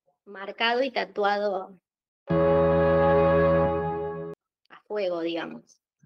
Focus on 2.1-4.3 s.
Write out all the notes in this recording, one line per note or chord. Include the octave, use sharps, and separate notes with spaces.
E2 E3 G#4 C#5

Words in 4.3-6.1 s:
a fuego, digamos,